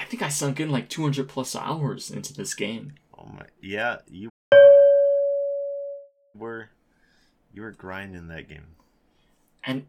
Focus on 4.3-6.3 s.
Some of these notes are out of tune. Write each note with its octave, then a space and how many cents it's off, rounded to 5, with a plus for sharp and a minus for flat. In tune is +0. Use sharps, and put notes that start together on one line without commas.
C#5 +30